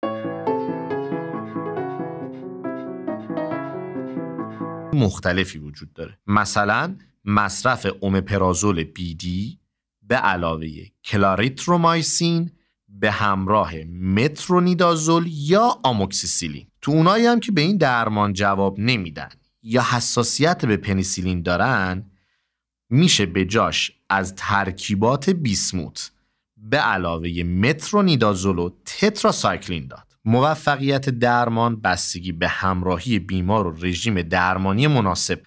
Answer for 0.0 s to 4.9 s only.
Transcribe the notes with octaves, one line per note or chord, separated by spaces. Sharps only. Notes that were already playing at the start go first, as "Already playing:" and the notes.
A2 C#5
E3
C3 A4
E3
C#3 G#4
E3
A2
E3
G#4
C#3 F#4
E3
C3
F#3
C3 E4
F#3
A2 D#4
E3
D#4
C#3 E4
F#3
C3
E3
A2
E3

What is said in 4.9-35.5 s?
مختلفی وجود داره. مثلا مصرف اومپرازول BD به علاوه کلاریترومایسین به همراه مترونیدازول یا آموکسیسیلین. تو اونایی هم که به این درمان جواب نمیدن یا حساسیت به پنیسیلین دارن میشه به جاش از ترکیبات بیسموت به علاوه مترونیدازول و تتراسایکلین داد. موفقیت درمان بستگی به همراهی بیمار و رژیم درمانی مناسب.